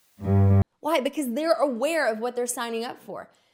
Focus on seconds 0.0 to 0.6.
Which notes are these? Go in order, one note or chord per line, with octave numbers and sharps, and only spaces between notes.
G2